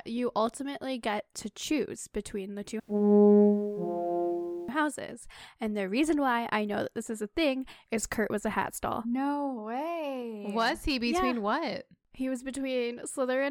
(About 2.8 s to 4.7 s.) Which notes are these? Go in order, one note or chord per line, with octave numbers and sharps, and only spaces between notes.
G#3
F3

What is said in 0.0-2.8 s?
you ultimately get to choose between the two